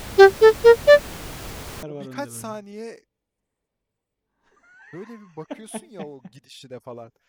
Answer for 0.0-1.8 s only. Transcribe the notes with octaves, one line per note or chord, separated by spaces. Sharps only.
G4
A4
A#4
D5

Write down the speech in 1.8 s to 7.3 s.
birkaç saniye böyle bir bakıyorsun ya o gidişine falan.